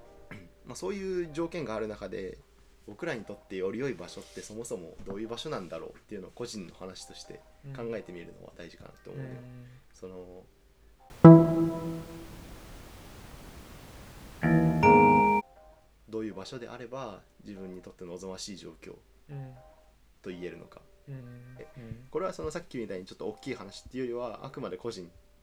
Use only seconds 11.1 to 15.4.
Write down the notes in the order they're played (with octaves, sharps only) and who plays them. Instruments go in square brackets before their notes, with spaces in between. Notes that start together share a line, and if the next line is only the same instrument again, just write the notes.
[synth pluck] E3 E4
[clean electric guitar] D#2 [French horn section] E3 [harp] D7
[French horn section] G#2 B3 [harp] G#3 A#3 [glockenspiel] A#5 D7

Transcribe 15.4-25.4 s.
どういう場所であれば自分にとって望ましい状況うん。と言えるのか。うん。えこれはそのさっきみたいにちょっと大きい話っていうよりはあくまで個人